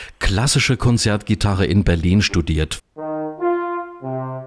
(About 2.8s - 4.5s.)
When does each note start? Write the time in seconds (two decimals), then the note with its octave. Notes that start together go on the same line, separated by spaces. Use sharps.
2.97 D#3
3.39 F4
4.03 C3